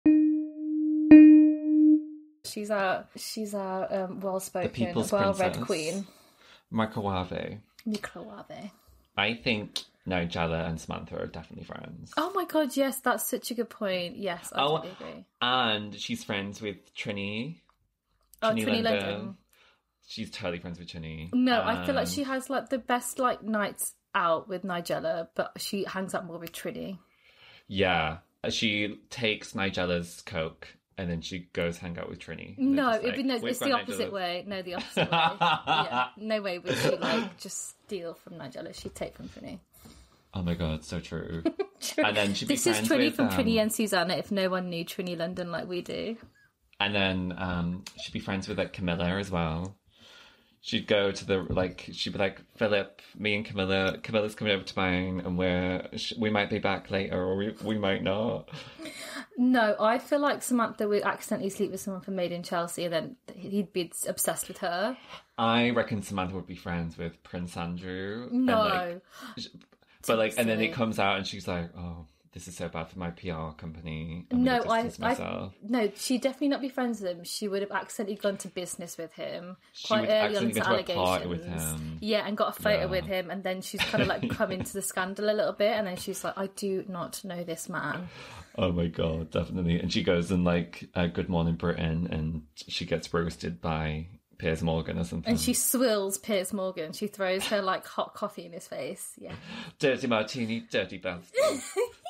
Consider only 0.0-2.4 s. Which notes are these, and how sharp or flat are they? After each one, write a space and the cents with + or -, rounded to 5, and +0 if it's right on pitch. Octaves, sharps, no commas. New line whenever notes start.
D#4 -25
D#4 -30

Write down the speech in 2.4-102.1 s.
She's our she's our um, well spoken, well read princess. queen. Microwave. Nicola I think Nigella and Samantha are definitely friends. Oh my god, yes, that's such a good point. Yes, I Oh, totally agree. And she's friends with Trinny. Oh, Trinny Trinny London. London. She's totally friends with Trinny. No, I feel like Um, she has like the best like nights out with Nigella, but she hangs out more with Trinny. Yeah. She takes Nigella's coke and then she goes hang out with Trinny. No, be, like, no, "We've it's the opposite Nigella's." way. No, the opposite way. yeah, no way would she like just steal from Nigella. She'd take from Trinny. Oh my god, so true. And then she'd be This is Trinny with, from um, Trinny and Susannah. If no one knew Trinny London like we do, And then um, she'd be friends with like Camilla as well. She'd go to the like. She'd be like, Philip, me and Camilla. Camilla's coming over to mine, and we're sh- we might be back later, or we we might not. no, I feel like Samantha would accidentally sleep with someone from Made in Chelsea, and then he'd be obsessed with her. I reckon Samantha would be friends with Prince Andrew. No, and, like, but like, and then it comes out, and she's like, "Oh, this is so bad for my PR company." I'm no, I, I, no, she'd definitely not be friends with him. She would have accidentally gone to business with him quite early on to a party allegations. with him. Yeah, and got a photo Yeah. with him, and then she's kind of like come into the scandal a little bit, and then she's like, "I do not know this man." Oh my god, definitely. And she goes and like uh, Good Morning Britain, and she gets roasted by Piers Morgan or something. And she swills Piers Morgan. She throws her like hot coffee in his face. Yeah, dirty martini, dirty bastard.